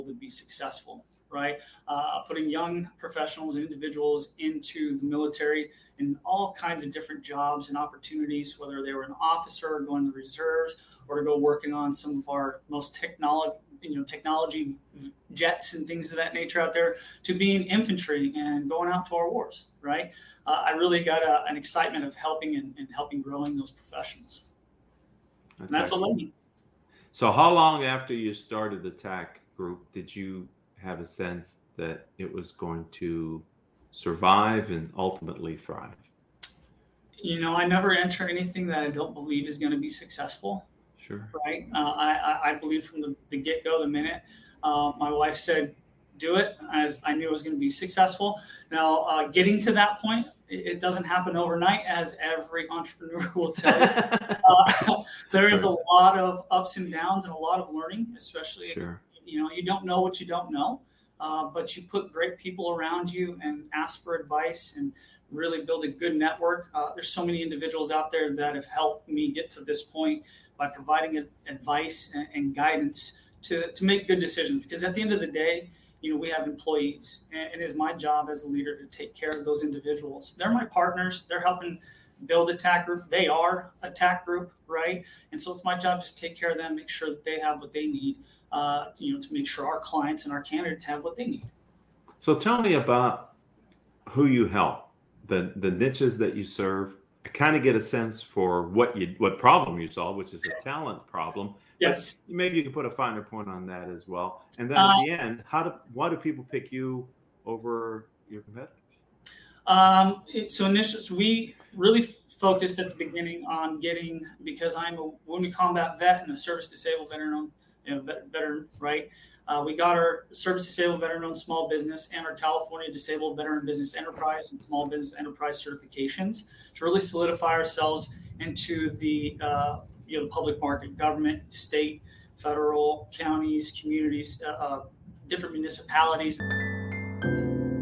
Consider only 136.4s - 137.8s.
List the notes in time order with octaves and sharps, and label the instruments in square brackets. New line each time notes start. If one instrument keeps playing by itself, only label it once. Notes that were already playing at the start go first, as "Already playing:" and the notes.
Already playing: [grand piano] G2 A3 A6
A6
B6
C7
D2 C3 F3 B3 D4 G6